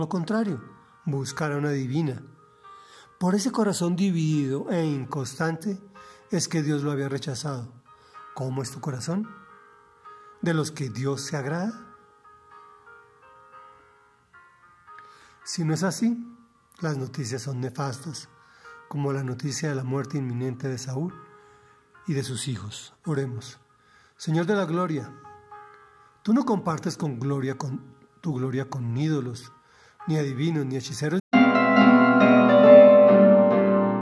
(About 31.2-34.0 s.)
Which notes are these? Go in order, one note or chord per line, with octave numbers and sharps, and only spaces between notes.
B2 G#3 C4 F5
E5
B2 G#3 C4 F5
B2 G#3 C4 D#5
D5
B2 G#3 C4 A4
A#2 G3 A#3 D4
A#2 G3 A#3 D4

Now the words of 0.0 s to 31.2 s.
lo contrario, buscar a una divina. Por ese corazón dividido e inconstante es que Dios lo había rechazado. ¿Cómo es tu corazón? ¿De los que Dios se agrada? Si no es así, las noticias son nefastas, como la noticia de la muerte inminente de Saúl y de sus hijos. Oremos. Señor de la gloria, tú no compartes con gloria con tu gloria con ídolos, ni adivinos, ni hechiceros,